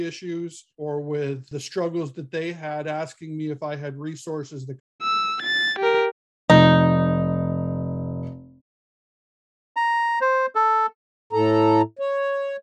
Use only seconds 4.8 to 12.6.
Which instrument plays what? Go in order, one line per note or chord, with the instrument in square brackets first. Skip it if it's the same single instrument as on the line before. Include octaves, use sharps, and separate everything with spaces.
[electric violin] E6
A6
G4 A#4
[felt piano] F1 [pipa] D#4
[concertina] A#5
C5
A4
[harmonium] A2 A4 A#5
C#5